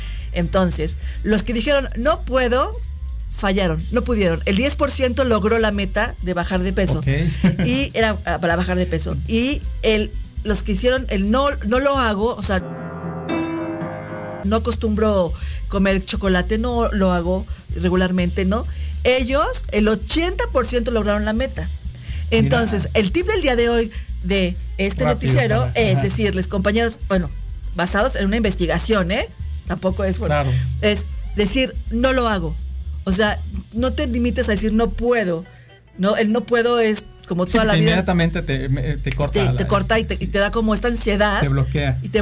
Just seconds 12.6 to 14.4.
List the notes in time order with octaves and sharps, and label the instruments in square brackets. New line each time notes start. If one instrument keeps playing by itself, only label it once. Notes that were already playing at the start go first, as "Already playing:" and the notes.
Already playing: [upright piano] F1 E2 C3
F1
E2 C3
[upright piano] G#1 [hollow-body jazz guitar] E4
[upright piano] G#2 F3
G#1
G#2 F3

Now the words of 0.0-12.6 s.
Entonces, los que dijeron, no puedo, fallaron, no pudieron. El 10% logró la meta de bajar de peso. Y era ah, para bajar de peso. Y el, los que hicieron el no, no lo hago, o sea,